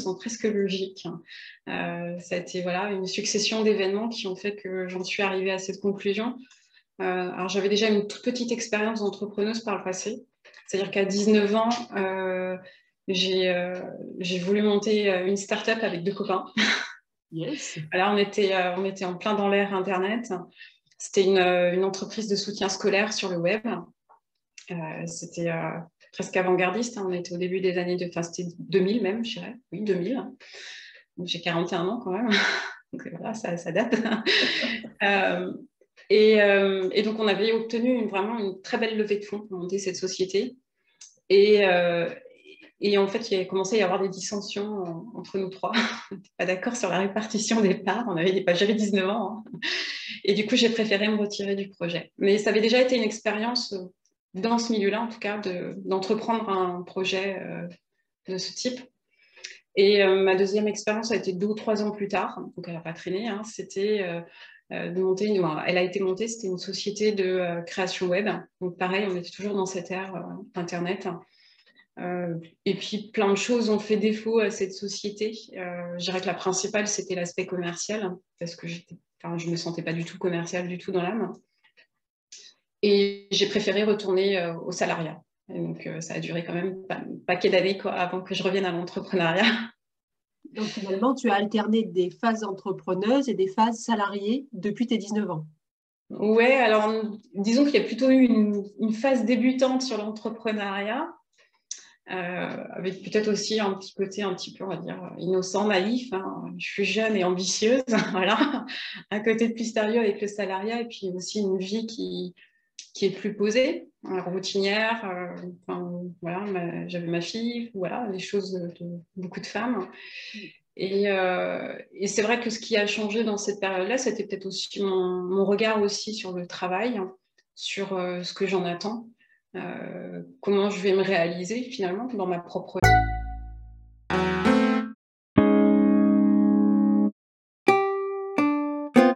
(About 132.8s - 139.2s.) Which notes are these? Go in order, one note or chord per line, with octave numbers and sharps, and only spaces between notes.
A1 F#5 B6
E2 F#3
A3 B3 C4
G#3 C#4 D#4 G#4
G4
D4
B3 C4 F4